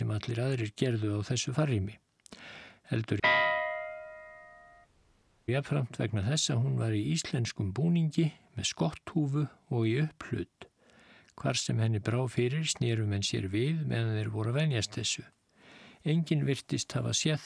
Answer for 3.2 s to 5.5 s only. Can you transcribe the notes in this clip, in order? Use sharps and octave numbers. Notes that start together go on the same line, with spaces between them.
D#5 F5 B5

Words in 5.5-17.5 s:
jáfnframt vegna þess að hún var í íslenskum búningi með skotthúfu og í upplut. Hvar sem henni brá fyrir snýrum henn sér við meðan þeir voru að venjast þessu. Engin virtist hafa séð